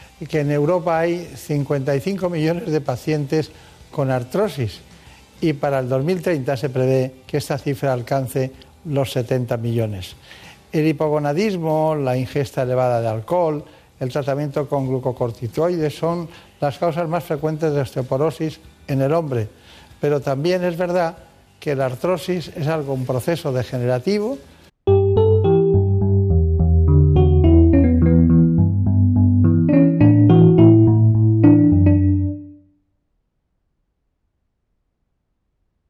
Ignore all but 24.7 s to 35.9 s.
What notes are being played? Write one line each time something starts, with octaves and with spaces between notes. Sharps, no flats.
G2 G4
G2 A4
E3 G4
G2
G2
E2
E2
D3
E2 F#4
E2 E4
E2 C#4
B3
E3 B3
E3
G2
G2
G2
E3
D4
E3 C#4
A2 D4
E3 F#4
A2 E4
A2
A2
E3 D4
F#2
D4